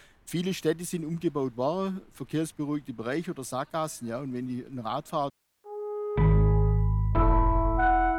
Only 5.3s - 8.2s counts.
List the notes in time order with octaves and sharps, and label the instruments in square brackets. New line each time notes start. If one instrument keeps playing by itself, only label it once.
[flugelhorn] G#4
[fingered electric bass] G#1 [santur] B5
[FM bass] E1 [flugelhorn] A3 [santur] E4
[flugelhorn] F#5